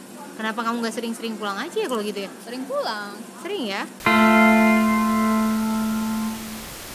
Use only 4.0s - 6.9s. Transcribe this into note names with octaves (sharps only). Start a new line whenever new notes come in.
A3 F4